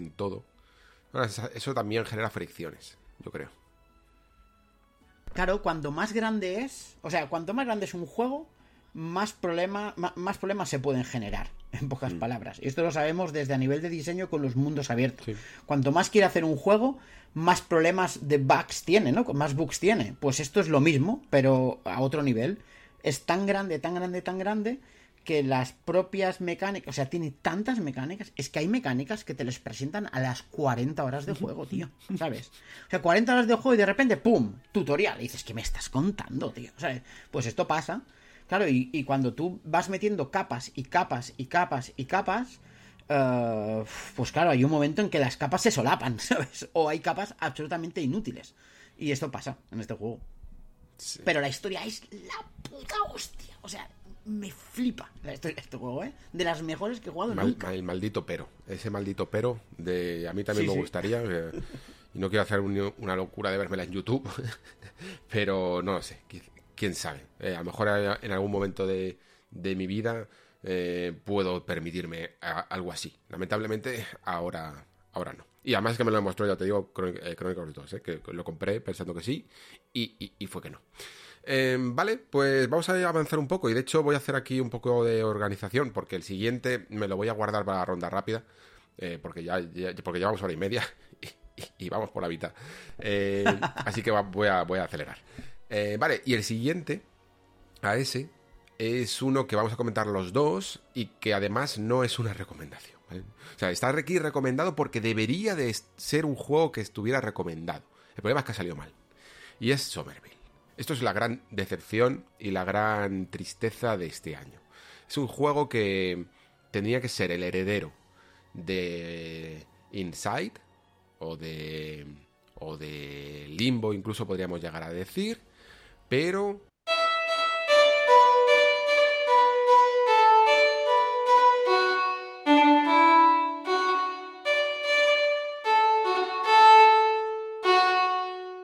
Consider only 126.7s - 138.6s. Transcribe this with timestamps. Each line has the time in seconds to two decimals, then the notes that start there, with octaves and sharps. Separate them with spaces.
126.88 E5
127.28 E5
127.68 D5
128.08 B4
128.48 D5
128.87 D5
129.27 B4
129.68 B4
130.07 A4
130.47 D5
130.87 B4
131.26 B4
131.66 F#4
132.46 D4
132.86 E4
133.66 F#4
134.46 D5
134.85 D5
135.65 A4
136.05 F#4
136.45 A4
137.64 F#4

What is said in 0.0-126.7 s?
en todo. Eso también genera fricciones, yo creo. Claro, cuando más grande es, o sea, cuanto más grande es un juego, más, problema, ma- más problemas se pueden generar, en pocas Mm. palabras. Y esto lo sabemos desde a nivel de diseño con los mundos abiertos. Sí. Cuanto más quiere hacer un juego, más problemas de bugs tiene, ¿no? Más bugs tiene. Pues esto es lo mismo, pero a otro nivel. Es tan grande, tan grande, tan grande que las propias mecánicas, o sea, tiene tantas mecánicas, es que hay mecánicas que te les presentan a las 40 horas de juego, tío, ¿sabes? O sea, 40 horas de juego y de repente, ¡pum! Tutorial. Y dices, ¿qué me estás contando, tío? ¿Sabes? Pues esto pasa. Claro, y, y cuando tú vas metiendo capas y capas y capas y capas, eh, pues claro, hay un momento en que las capas se solapan, ¿sabes? O hay capas absolutamente inútiles. Y esto pasa en este juego. Sí. Pero la historia es la puta hostia. O sea, me flipa la historia de este juego, ¿eh? De las mejores que he jugado Mal- nunca. el maldito pero. Ese maldito pero de a mí también Sí, me sí. gustaría. y no quiero hacer un- una locura de vérmela en YouTube. pero no lo sé. Qui- Quién sabe. Eh, a lo mejor eh, en algún momento de, de mi vida eh, puedo permitirme a- algo así. Lamentablemente, ahora, ahora no. Y además que me lo demostró, ya te digo, Chronic- eh, Chronicles 2, eh, que lo compré pensando que sí y, y- y fue que no. Eh, vale, pues vamos a avanzar un poco y de hecho voy a hacer aquí un poco de organización porque el siguiente me lo voy a guardar para la ronda rápida eh, porque ya, ya- porque llevamos hora y media y, vamos por la mitad. Eh, así que va- voy, a, voy a acelerar. Eh, vale, y el siguiente a ese es uno que vamos a comentar los dos y que además no es una recomendación. O sea, está aquí recomendado porque debería de ser un juego que estuviera recomendado. El problema es que ha salido mal. Y es Somerville. Esto es la gran decepción y la gran tristeza de este año. Es un juego que tenía que ser el heredero de Inside o de o de Limbo incluso podríamos llegar a decir, pero